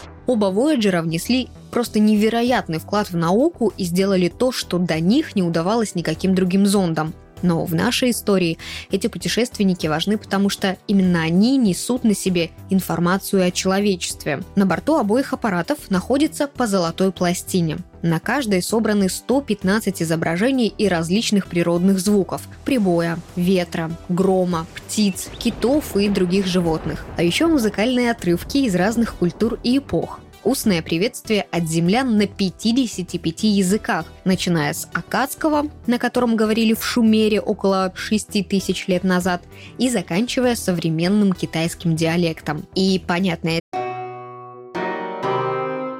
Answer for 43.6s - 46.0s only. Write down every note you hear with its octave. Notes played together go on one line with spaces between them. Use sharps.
B2 F#4
F#3 G3 A#3 D#4 F#4 D#5
C3 D#3 C4 G4 B5 C6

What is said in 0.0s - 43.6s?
Оба Voyager внесли просто невероятный вклад в науку и сделали то, что до них не удавалось никаким другим зондам но в нашей истории эти путешественники важны, потому что именно они несут на себе информацию о человечестве. На борту обоих аппаратов находится по золотой пластине. На каждой собраны 115 изображений и различных природных звуков– прибоя, ветра, грома, птиц, китов и других животных. А еще музыкальные отрывки из разных культур и эпох устное приветствие от землян на 55 языках, начиная с акадского, на котором говорили в Шумере около 6 тысяч лет назад, и заканчивая современным китайским диалектом. И, понятное